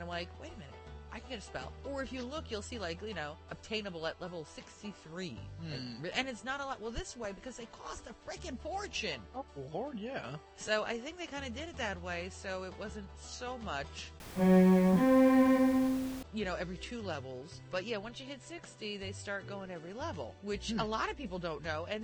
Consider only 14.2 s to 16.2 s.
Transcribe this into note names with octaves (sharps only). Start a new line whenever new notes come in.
F#3
C4